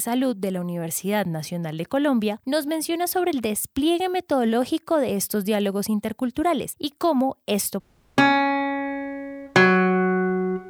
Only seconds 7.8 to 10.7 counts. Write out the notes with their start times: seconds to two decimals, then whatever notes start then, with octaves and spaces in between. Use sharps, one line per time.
8.18 C#4
9.56 F#3